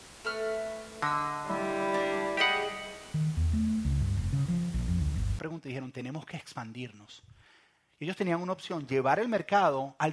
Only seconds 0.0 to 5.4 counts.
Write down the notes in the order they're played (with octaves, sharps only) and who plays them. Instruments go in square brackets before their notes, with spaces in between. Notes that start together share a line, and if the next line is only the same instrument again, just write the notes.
[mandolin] A3 B4 F6
[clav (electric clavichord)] D3 [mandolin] D#5 E6
[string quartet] G3 [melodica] E4
[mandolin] D4
[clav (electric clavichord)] G4 F#5 [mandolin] G#4 D#5 G5
[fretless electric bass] D#3
E2
A3
C#2
G2
F1
C#3
F3
A#1
F2
D2
G1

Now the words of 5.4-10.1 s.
pregunta y dijeron, tenemos que expandirnos. Ellos tenían una opción, llevar el mercado al